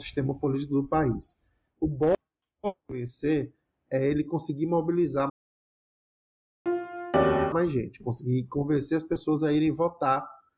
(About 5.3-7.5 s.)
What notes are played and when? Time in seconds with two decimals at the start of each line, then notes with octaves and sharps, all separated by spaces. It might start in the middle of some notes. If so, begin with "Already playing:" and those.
6.66 F4
7.14 F1 D#2 C#4 F#4 D5